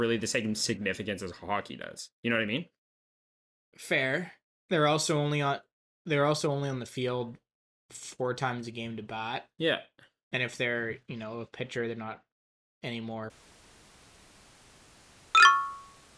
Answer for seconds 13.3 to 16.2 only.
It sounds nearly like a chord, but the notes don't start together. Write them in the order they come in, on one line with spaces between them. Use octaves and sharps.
E6 D#7 F6 A6 C#6